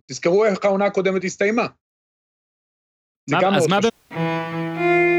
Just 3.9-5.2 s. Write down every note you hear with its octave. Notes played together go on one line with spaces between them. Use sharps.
E3
F4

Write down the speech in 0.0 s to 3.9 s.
תזכרו איך העונה הקודמת הסתיימה. מה, אז מה חשוב.